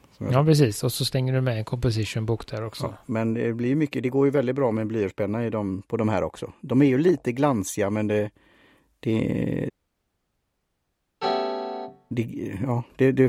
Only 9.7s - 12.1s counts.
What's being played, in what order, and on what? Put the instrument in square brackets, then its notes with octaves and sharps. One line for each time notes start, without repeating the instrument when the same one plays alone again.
[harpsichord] A3 B3 C#4 F#4 G4 A4